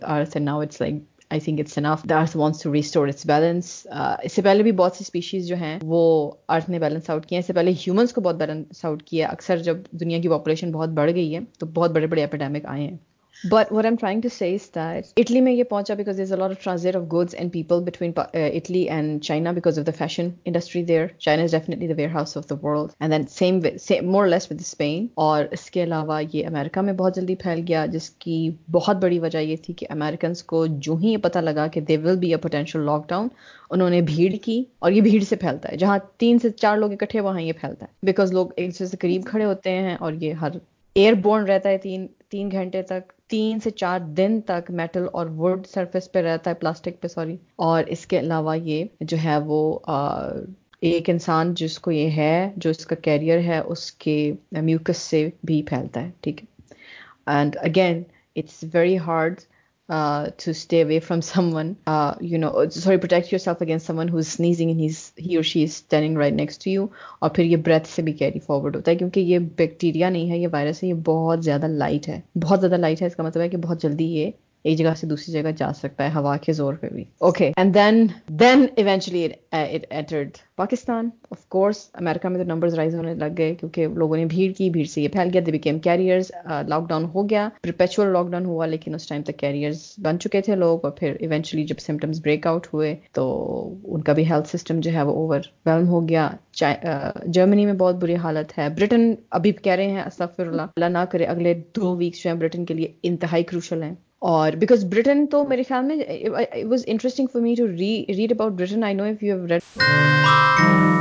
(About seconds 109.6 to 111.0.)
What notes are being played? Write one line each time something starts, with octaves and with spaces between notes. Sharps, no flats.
B2 D3 C5 F#6 A#6
B5 D6 E6
D#3 F3 G3 A#6 C#7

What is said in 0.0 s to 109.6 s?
earth and now it's like I think it's in of the earth wants to restore its balance اس سے پہلے بھی بہت سی species جو ہیں وہ ارتھ نے balance out کیا ہے اس سے پہلے ہیومنس کو بہت بیلنس آؤٹ کیا ہے اکثر جب دنیا کی پاپولیشن بہت بڑھ گئی ہے تو بہت بڑے بڑے ایپیڈیمک آئے ہیں but what am trying to says that Italy میں یہ پہنچا because is a lot of transit of goods and people between Italy and China because of the fashion industry there China is definitely the warehouse of the world and then same more less with Spain or اس کے علاوہ یہ America میں بہت جلدی پھیل گیا جس کی بہت بڑی وجہ یہ تھی کہ امیرکنس کو جو ہی یہ پتہ لگا کہ they will be a potential lockdown انہوں نے بھیڑ کی اور یہ بھیڑ سے پھیلتا ہے جہاں تین سے چار لوگ اکٹھے وہاں یہ پھیلتا ہے بیکاز لوگ ایک دوسرے سے قریب کھڑے ہوتے ہیں اور یہ ہر ایئر بورن رہتا ہے تین تین گھنٹے تک تین سے چار دن تک میٹل اور وڈ سرفیس پہ رہتا ہے پلاسٹک پہ سوری اور اس کے علاوہ یہ جو ہے وہ ایک انسان جس کو یہ ہے جو اس کا کیریئر ہے اس کے میوکس سے بھی پھیلتا ہے ٹھیک ہے and again it's very hard to stay away from someone you know sorry protect yourself against someone who's sneezing in his he or she is tanning right next to you اور پھر یہ breath سے بھی carry forward ہوتا ہے کیونکہ یہ bacteria نہیں ہے یہ وائرس ہے یہ بہت زیادہ لائٹ ہے بہت زیادہ لائٹ ہے اس کا مطلب ہے کہ بہت جلدی یہ ایک جگہ سے دوسری جگہ جا سکتا ہے ہوا کے زور پہ بھی okay and then then it entered Pakistan of course امریکہ میں تو نمبرز رائز ہونے لگ گئے کیونکہ لوگوں نے بھیڑ کی بھیڑ سے یہ پھیل گیا بیکیم کیریئرز لاک ڈاؤن ہو گیا پرپیچو لاک ڈاؤن ہوا لیکن اس ٹائم تک کیریئرز بن چکے تھے لوگ اور پھر ایونچلی جب سمٹمس بریک آؤٹ ہوئے تو ان کا بھی ہیلتھ سسٹم جو ہے وہ اوور ویلم ہو گیا جرمنی uh, میں بہت بری حالت ہے برٹن ابھی کہہ رہے ہیں اسفر اللہ اللہ نہ کرے اگلے دو ویکس جو ہیں برٹن کے لیے انتہائی کروشل ہیں اور بیکاز برٹن تو میرے خیال میں was interesting me to read read about about Britain I know you